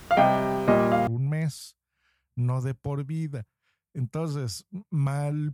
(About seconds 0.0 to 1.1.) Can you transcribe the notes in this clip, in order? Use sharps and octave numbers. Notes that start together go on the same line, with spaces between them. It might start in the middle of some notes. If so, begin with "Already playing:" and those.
F5
C3 G3 D#5 G5
A#2 G3 D#5
F5